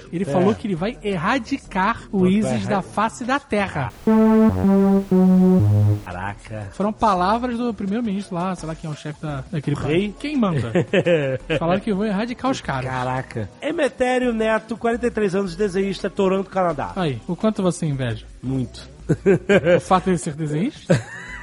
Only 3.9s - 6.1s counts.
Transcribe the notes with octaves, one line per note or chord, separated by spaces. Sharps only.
A3
F#2
G3
F#3
G#2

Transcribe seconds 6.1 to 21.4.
Caraca. Foram palavras do primeiro-ministro lá, sei lá quem é o chefe da, daquele O país. rei? Quem manda? Falaram que vão erradicar os caras. Caraca. Emetério Neto, 43 anos, desenhista, Toronto, Canadá. Aí, o quanto você inveja? Muito. O fato de ele ser desenhista?